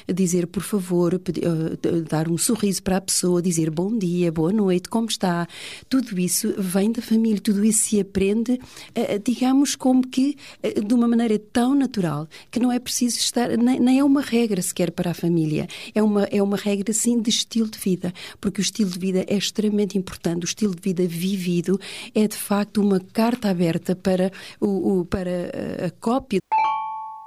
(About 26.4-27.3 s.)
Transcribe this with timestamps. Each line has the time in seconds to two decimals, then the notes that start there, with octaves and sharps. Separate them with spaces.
26.52 A5
26.58 G#5
26.64 C#6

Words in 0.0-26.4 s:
dizer por favor, pedir, uh, dar um sorriso para a pessoa, dizer bom dia, boa noite, como está. Tudo isso vem da família, tudo isso se aprende, uh, digamos, como que de uma maneira tão natural que não é preciso estar. Nem, nem, é uma regra sequer para a família. É uma, é uma regra, sim, de estilo de vida. Porque o estilo de vida é extremamente importante. O estilo de vida vivido é, de facto, uma carta aberta para, o, o para a cópia